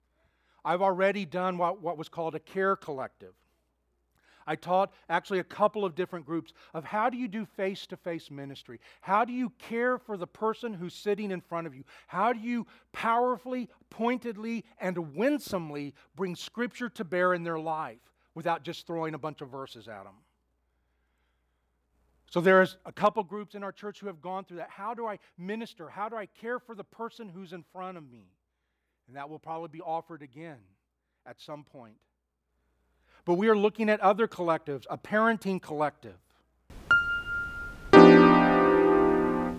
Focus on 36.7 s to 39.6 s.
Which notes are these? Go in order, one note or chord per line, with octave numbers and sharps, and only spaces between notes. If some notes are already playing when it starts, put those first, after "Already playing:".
F6
F3 B3 D4 D#4 G4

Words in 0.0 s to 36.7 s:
I've already done what, what was called a care collective. I taught actually a couple of different groups of how do you do face to face ministry? How do you care for the person who's sitting in front of you? How do you powerfully, pointedly, and winsomely bring Scripture to bear in their life without just throwing a bunch of verses at them? So there's a couple groups in our church who have gone through that. How do I minister? How do I care for the person who's in front of me? And that will probably be offered again at some point. But we are looking at other collectives a parenting collective,